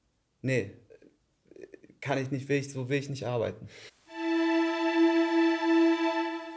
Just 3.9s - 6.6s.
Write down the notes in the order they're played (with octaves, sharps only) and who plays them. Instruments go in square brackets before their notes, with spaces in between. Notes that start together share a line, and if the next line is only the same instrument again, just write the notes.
[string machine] E4 A5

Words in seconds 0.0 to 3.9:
nee, kann ich nicht, will ich, so will ich nicht arbeiten.